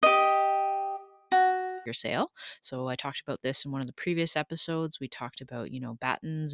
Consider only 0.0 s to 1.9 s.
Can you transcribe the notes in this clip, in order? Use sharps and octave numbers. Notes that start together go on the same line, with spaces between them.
G4 D#5
F#4